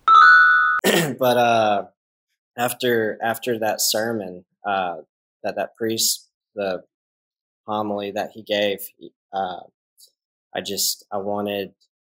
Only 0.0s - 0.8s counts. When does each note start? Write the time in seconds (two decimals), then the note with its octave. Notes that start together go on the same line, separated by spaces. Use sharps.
0.08 E6
0.15 D#6
0.22 F#6